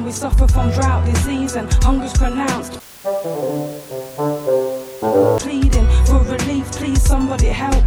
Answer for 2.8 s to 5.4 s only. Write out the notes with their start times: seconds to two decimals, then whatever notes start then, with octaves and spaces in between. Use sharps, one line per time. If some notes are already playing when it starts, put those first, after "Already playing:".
3.04 G3
3.24 E3
3.33 D3
3.41 C3
3.48 D3
3.90 C3
4.18 D3
4.46 C3
5.03 A2
5.13 G2
5.22 A2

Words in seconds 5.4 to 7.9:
Pleading for relief, please somebody help.